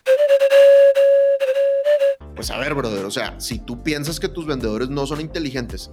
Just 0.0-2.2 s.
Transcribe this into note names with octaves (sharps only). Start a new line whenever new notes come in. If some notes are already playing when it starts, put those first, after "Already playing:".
C5
D5
C#5
C#5
C#5
C#5
C#5
C5
C#5
D5
C#5